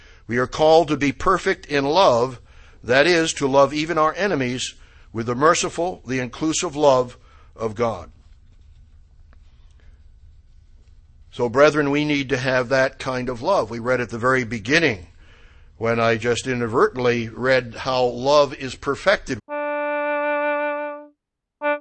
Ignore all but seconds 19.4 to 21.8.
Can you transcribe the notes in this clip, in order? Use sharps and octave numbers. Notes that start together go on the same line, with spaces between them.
D4
D4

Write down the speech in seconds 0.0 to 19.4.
We are called to be perfect in love, that is, to love even our enemies with the merciful, the inclusive love of God. So, brethren, we need to have that kind of love. We read at the very beginning when I just inadvertently read how love is perfected.